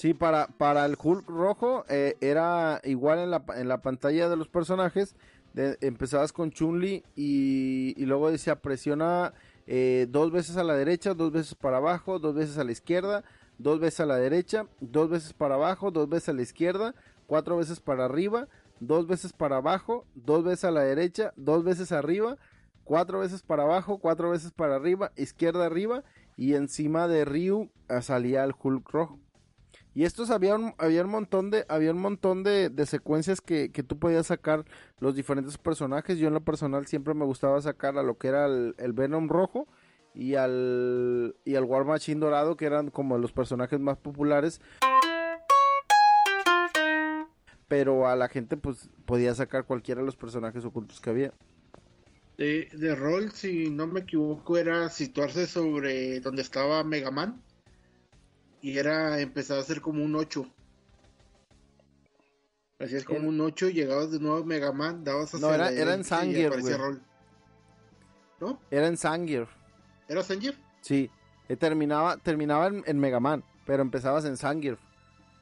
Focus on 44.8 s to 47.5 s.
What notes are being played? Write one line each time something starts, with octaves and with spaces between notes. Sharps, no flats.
C4
E4
C#5
G#5
G4
F4
D#4